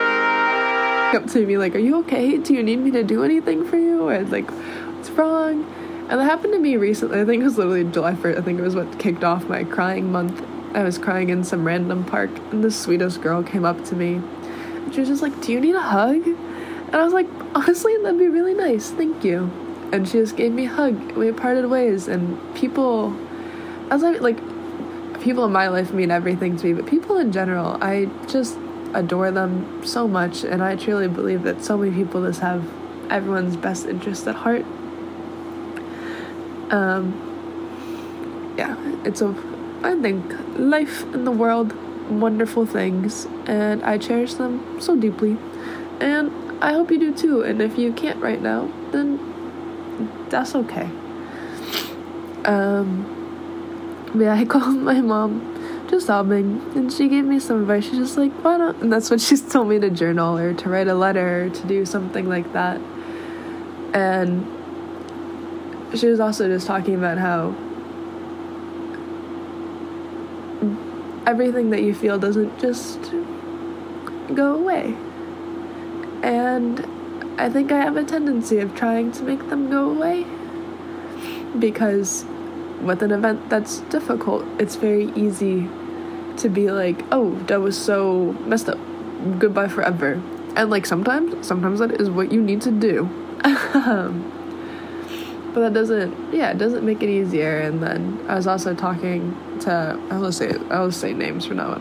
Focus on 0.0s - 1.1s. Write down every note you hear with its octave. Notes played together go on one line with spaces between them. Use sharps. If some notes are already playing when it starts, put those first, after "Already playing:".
Already playing: G#3 C4 D#4 G4 A#4
C4 E4 G4